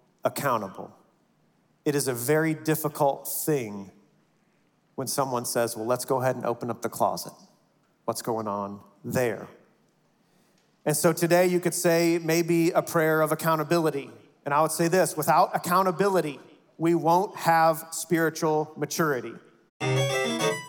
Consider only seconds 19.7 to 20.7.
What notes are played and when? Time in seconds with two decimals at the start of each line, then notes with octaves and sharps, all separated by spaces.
19.81 G#2 C3
19.96 C#5 G5
20.10 G4 C5 E5
20.24 A#3 E4
20.39 F3 A3 D#4 C5 C#5 F#5
20.50 B5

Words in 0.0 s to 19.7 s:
accountable. It is a very difficult thing when someone says, Well, let's go ahead and open up the closet what's going on there. And so today you could say maybe a prayer of accountability. And I would say this without accountability, we won't have spiritual maturity.